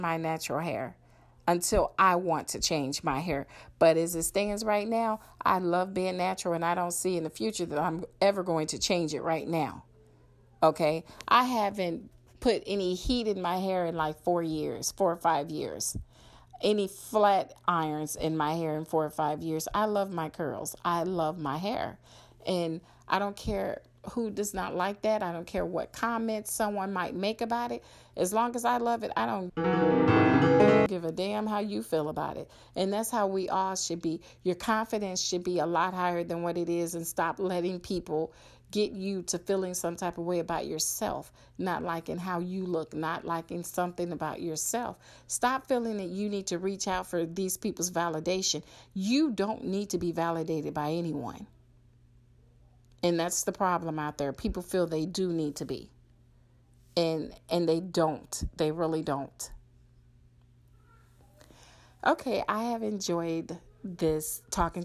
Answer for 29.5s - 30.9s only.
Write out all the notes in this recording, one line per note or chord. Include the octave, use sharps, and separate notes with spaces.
E3
F#3
E3
D#3
C3
G#2
A2
G#2
C3
C#3
E3
G#3
A3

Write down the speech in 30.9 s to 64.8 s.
give a damn how you feel about it. And that's how we all should be. Your confidence should be a lot higher than what it is and stop letting people get you to feeling some type of way about yourself, not liking how you look, not liking something about yourself. Stop feeling that you need to reach out for these people's validation. You don't need to be validated by anyone. And that's the problem out there. People feel they do need to be. And and they don't. They really don't. Okay, I have enjoyed this talking